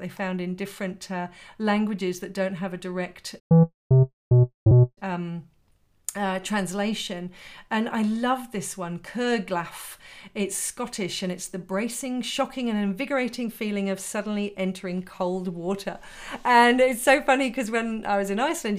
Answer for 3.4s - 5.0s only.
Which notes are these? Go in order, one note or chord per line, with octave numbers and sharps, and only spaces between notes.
E3
C3
B2
A2
B2